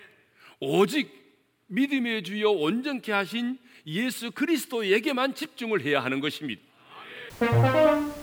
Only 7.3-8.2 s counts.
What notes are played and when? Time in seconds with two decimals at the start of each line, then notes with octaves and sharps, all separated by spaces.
7.41 A#3
7.52 A#2
7.63 C4
7.74 D#4
7.85 D4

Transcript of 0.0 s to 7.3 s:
오직 믿음의 주여 온전케 하신 예수 그리스도에게만 집중을 해야 하는 것입니다.